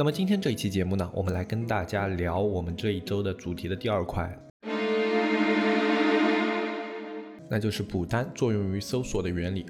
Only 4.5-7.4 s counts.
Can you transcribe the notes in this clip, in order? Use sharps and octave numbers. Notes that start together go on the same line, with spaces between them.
G#3 A3 D4 D#4 F4